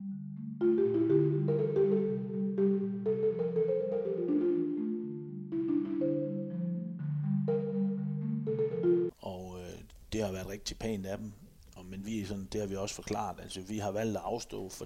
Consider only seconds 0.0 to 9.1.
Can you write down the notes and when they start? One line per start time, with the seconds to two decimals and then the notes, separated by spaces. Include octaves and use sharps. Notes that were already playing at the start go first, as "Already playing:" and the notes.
Already playing: G3
0.12 D3
0.37 A3
0.61 A3 F4
0.78 G4
0.85 A#2
0.94 E4
1.10 D3 G4
1.35 G3
1.48 A#4
1.59 E3 A4
1.76 G4
1.84 G3
1.92 A4
2.08 C3
2.33 G3
2.58 G3 G4
2.82 A#2
3.06 C3 A4
3.23 A4
3.31 F3
3.39 A#4
3.56 E3 A4
3.68 C5
3.80 G3 A#4
3.92 A#4
4.04 F3 G4
4.17 F4
4.28 A3 D4
4.41 F4
4.54 E3
4.78 A3
5.03 D3
5.28 G3
5.52 C3 E4
5.68 D4
5.77 G3
5.85 E4
6.00 D3 C5
6.25 G3
6.50 F3
6.74 A3
6.99 D3
7.23 G3
7.48 E3 A#4
7.72 G3
7.98 D3
8.21 A3
8.46 C3 A4
8.59 A4
8.70 F3 A#4
8.83 F4